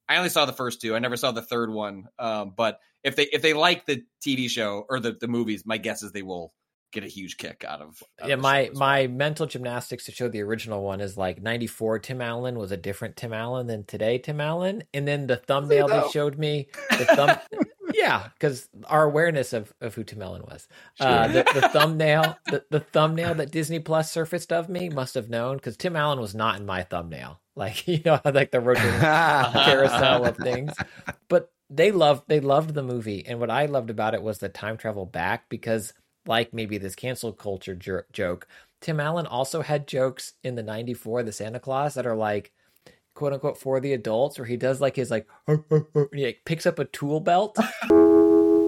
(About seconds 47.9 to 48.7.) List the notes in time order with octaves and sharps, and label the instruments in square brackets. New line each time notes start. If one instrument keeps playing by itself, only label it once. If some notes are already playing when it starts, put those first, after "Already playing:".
Already playing: [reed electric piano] E4 G#4